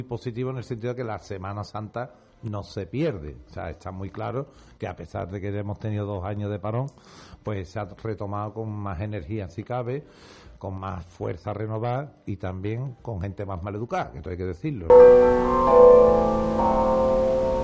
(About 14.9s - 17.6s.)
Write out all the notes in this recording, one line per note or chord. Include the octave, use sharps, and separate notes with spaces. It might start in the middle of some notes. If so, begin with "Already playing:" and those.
Already playing: B2 F#3 A4
G4
A4
C5
A2 E3 D5
C3 F#3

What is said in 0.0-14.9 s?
positivo en el sentido de que la Semana Santa no se pierde. O sea, está muy claro que a pesar de que hemos tenido dos años de parón, pues se ha retomado con más energía si cabe, con más fuerza renovada y también con gente más maleducada, que esto hay que decirlo,